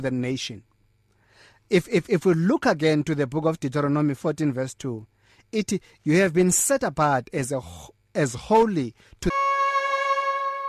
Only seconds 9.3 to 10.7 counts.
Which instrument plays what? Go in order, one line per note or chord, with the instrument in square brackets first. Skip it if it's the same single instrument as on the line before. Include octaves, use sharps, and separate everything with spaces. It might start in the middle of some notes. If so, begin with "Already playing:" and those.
Already playing: [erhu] C#5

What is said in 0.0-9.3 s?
the nation. If if if we look again to the book of Deuteronomy 14 verse 2 it you have been set apart as a as holy to